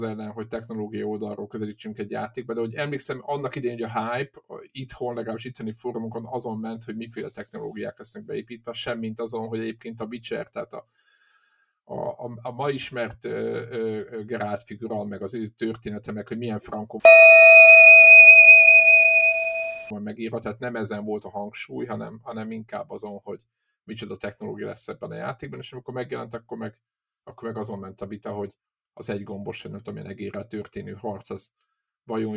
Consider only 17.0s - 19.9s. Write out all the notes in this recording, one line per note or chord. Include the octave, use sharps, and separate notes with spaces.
E5 D#7